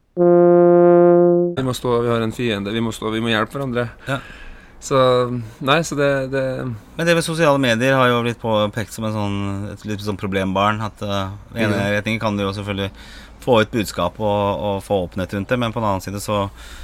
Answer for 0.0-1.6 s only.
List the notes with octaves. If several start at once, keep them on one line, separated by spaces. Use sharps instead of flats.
F3